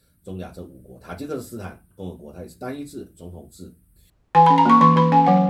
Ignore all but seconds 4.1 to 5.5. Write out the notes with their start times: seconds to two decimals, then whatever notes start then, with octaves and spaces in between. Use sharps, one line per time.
4.35 E3 G#5
4.46 B5
4.50 C#4
4.58 A#5
4.66 A#3 C#6
4.81 E3 C#6
4.96 E3 B5
5.12 C#4 G#5
5.26 F#3 F#5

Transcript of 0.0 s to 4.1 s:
中亚这五国，塔吉克斯坦共和国它也是单一制总统制。